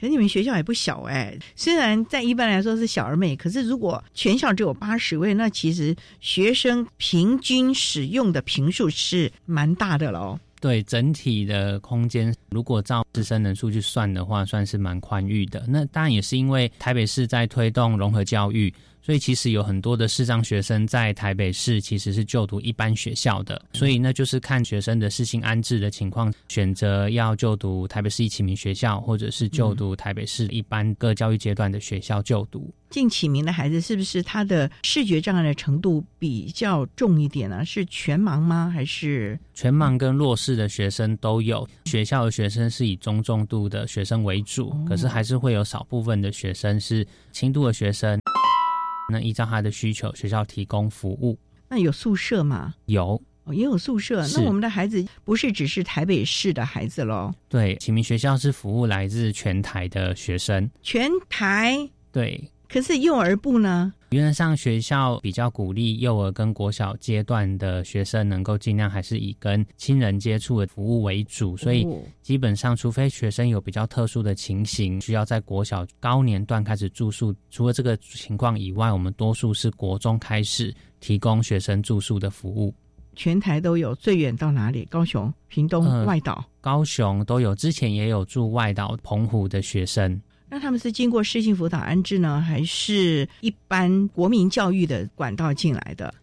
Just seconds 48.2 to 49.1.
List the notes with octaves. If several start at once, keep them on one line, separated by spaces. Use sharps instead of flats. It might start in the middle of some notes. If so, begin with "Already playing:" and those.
E6
C6
B5